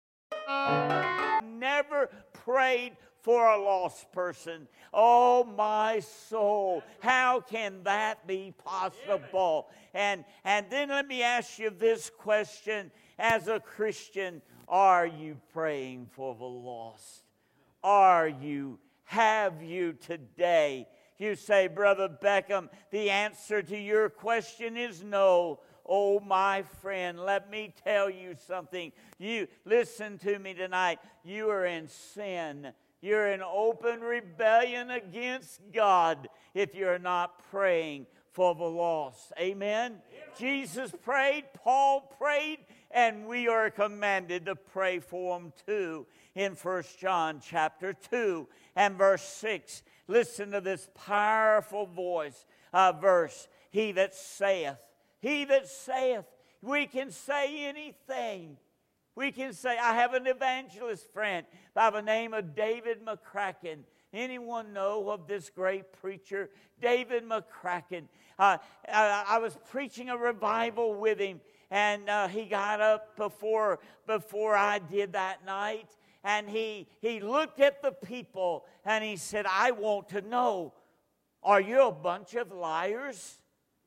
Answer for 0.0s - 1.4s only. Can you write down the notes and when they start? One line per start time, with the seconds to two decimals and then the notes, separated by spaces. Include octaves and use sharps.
0.32 D#5
0.48 C#4
0.65 D3 B3 F5
0.90 G3 F#4 G4 E5
1.03 F4 C7
1.18 D3 G#4 A5 D#6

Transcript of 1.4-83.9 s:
never prayed for a lost person. Oh, my soul, how can that be possible? And, and then let me ask you this question as a Christian Are you praying for the lost? Are you? Have you today? You say, Brother Beckham, the answer to your question is no. Oh, my friend, let me tell you something. You listen to me tonight. You are in sin you're in open rebellion against God if you're not praying for the lost. Amen? Jesus prayed, Paul prayed, and we are commanded to pray for them too in 1 John chapter 2 and verse 6. Listen to this powerful voice, uh, verse. He that saith, he that saith, we can say anything. We can say, I have an evangelist friend by the name of David McCracken. Anyone know of this great preacher, David McCracken? Uh, I, I, was preaching a revival with him, and uh, he got up before, before I did that night, and he, he looked at the people and he said, I want to know, are you a bunch of liars?